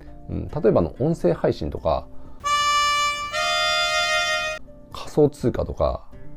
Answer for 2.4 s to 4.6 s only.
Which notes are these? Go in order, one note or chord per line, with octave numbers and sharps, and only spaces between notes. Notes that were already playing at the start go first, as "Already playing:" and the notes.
D5
D#5 F5